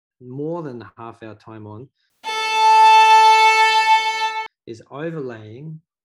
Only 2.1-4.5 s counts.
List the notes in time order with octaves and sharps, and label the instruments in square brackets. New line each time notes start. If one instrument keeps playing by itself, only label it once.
[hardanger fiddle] A4 A5